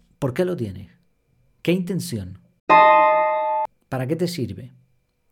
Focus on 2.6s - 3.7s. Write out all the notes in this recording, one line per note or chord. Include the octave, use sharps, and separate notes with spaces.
D#5 A5 C6